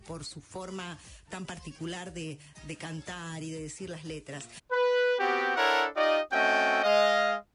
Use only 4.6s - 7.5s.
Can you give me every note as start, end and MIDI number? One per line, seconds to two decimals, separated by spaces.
4.72 5.15 71
5.20 5.56 59
5.20 5.56 60
5.20 5.56 66
5.20 5.56 67
5.56 5.87 62
5.56 5.87 64
5.56 5.87 69
5.56 5.87 70
5.56 5.87 73
5.56 5.87 78
5.97 6.19 63
5.97 6.19 65
5.97 6.19 67
5.97 6.19 74
5.97 6.19 75
6.33 6.81 57
6.33 6.81 60
6.33 6.81 61
6.33 6.81 66
6.33 6.81 75
6.33 6.81 79
6.84 7.35 56
6.84 7.35 75
6.84 7.35 77